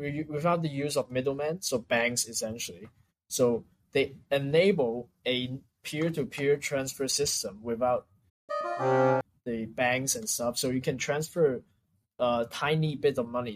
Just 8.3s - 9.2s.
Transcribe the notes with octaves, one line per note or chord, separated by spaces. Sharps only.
D5 D#5
F4
C3 C#4 G4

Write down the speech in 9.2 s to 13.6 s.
the banks and stuff. So you can transfer a tiny bit of money.